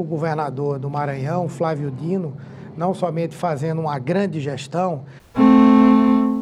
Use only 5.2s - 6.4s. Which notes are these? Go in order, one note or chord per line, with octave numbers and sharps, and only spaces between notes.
A3 C4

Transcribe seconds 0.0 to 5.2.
governador do Maranhão, Flávio Dino, não somente fazendo uma grande gestão,